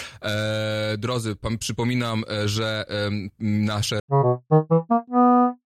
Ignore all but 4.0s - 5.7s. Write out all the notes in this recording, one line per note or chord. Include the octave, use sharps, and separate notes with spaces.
C#3
B2
D#3
E3
A#3
B3